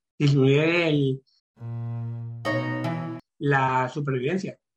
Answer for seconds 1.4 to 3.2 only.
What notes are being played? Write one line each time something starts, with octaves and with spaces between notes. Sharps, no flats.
A#2
B2 D#4 C#5
E3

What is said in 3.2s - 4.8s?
la supervivencia